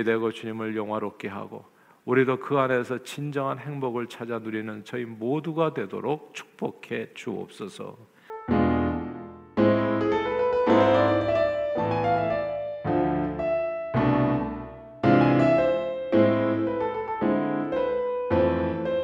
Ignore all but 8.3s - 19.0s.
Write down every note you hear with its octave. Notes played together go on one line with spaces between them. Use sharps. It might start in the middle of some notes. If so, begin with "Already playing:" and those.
Already playing: A4
E2 B2 G#3 D4 F4
A2 G#3 C4 E4
G#4
A4
B4
B4
B4
G#2 G#3 C4 E4 A4
C5
D5
D5
D5
E5
D5
A2 E3 B3 A5
G#5
F5
E5
D5
D2 D3 F3
E5
C2 B2 A3 D4
C3 E3 G#3 D4 F4 F5
G#5
E5
C5
A2 G#3 C4 E4
B4
A4
A4
A4
D3 G#3 C4 E4
C5
B4
F2 E3 A3 C4
C5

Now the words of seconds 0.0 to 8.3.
되고 주님을 영화롭게 하고 우리도 그 안에서 진정한 행복을 찾아 누리는 저희 모두가 되도록 축복해 주옵소서.